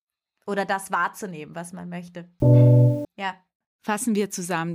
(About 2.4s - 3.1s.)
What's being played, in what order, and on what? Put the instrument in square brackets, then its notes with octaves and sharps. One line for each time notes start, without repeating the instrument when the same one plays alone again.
[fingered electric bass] B2 [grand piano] D4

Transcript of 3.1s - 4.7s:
Ja. Fassen wir zusammen.